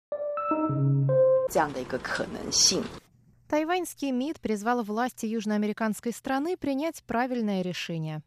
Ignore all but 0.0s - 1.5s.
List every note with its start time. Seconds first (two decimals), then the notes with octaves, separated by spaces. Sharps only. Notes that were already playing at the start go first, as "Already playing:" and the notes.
0.12 D5
0.37 E6
0.51 D#4
0.69 C#3
1.09 C5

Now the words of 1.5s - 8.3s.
Тайваньский МИД призвал власти южноамериканской страны принять правильное решение.